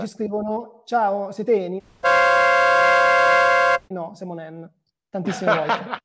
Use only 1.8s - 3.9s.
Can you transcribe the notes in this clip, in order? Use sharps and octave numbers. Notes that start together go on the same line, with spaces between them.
C5 C#5 F5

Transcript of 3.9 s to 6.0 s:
No, siamo NEN. Tantissime volte.